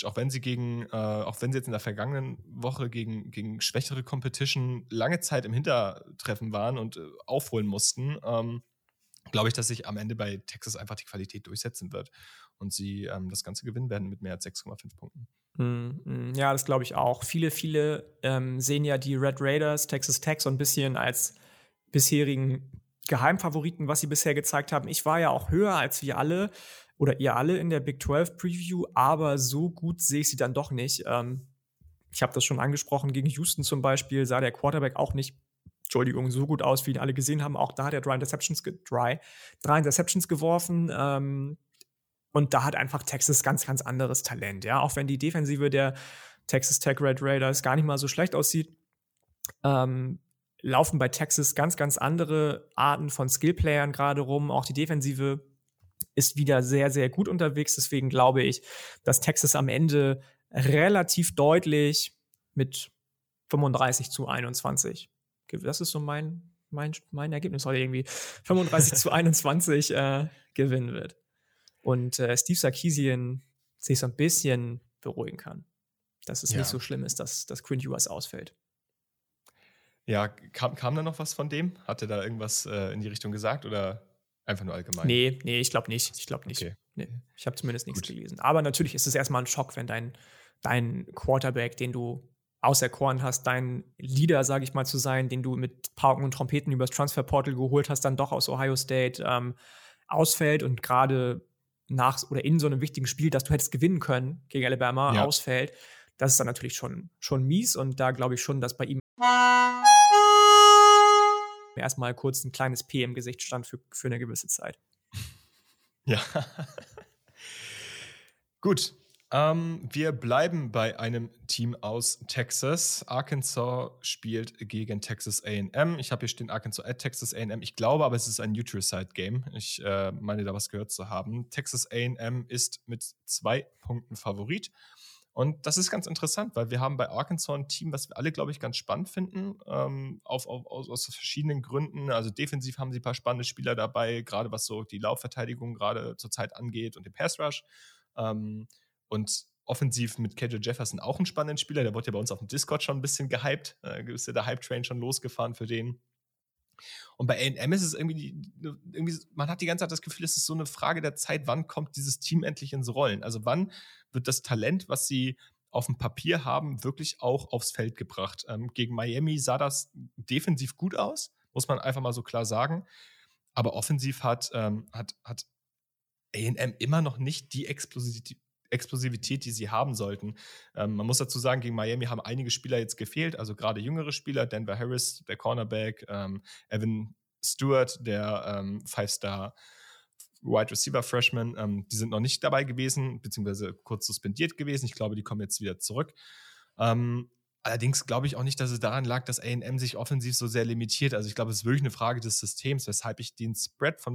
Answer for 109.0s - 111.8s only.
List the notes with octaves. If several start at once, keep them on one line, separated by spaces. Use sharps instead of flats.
B3
G#5
G#4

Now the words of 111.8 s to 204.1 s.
erstmal kurz ein kleines P im Gesicht stand für, für eine gewisse Zeit. Ja. Gut. Ähm, wir bleiben bei einem Team aus Texas. Arkansas spielt gegen Texas AM. Ich habe hier stehen Arkansas at Texas AM. Ich glaube aber, es ist ein Neutral-Side-Game. Ich äh, meine, da was gehört zu haben. Texas AM ist mit zwei Punkten Favorit. Und das ist ganz interessant, weil wir haben bei Arkansas ein Team, was wir alle, glaube ich, ganz spannend finden, ähm, auf, auf, aus, aus, verschiedenen Gründen. Also defensiv haben sie ein paar spannende Spieler dabei, gerade was so die Laufverteidigung gerade zurzeit angeht und den Pass Rush. Ähm, und offensiv mit KJ Jefferson auch einen spannenden Spieler. Der wurde ja bei uns auf dem Discord schon ein bisschen gehypt. Äh, ist ja der Hype-Train schon losgefahren für den. Und bei AM ist es irgendwie, irgendwie, man hat die ganze Zeit das Gefühl, es ist so eine Frage der Zeit, wann kommt dieses Team endlich ins Rollen? Also wann wird das Talent, was sie auf dem Papier haben, wirklich auch aufs Feld gebracht? Ähm, gegen Miami sah das defensiv gut aus, muss man einfach mal so klar sagen. Aber offensiv hat, ähm, hat, hat AM immer noch nicht die Explosivität, Explosivität, die sie haben sollten. Ähm, man muss dazu sagen, gegen Miami haben einige Spieler jetzt gefehlt, also gerade jüngere Spieler, Denver Harris, der Cornerback, ähm, Evan Stewart, der ähm, Five-Star Wide Receiver Freshman, ähm, die sind noch nicht dabei gewesen, beziehungsweise kurz suspendiert gewesen. Ich glaube, die kommen jetzt wieder zurück. Ähm, allerdings glaube ich auch nicht, dass es daran lag, dass AM sich offensiv so sehr limitiert. Also ich glaube, es ist wirklich eine Frage des Systems, weshalb ich den Spread von